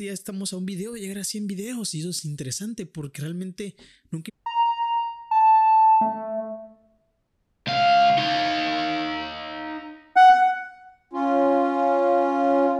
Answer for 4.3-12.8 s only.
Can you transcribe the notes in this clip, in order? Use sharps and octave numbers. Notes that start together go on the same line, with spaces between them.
A#5
A5
A3
C#2 F5
D#4 F5
F#5
C#4 F4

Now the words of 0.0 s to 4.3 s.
ya estamos a un video de llegar a 100 videos y eso es interesante porque realmente nunca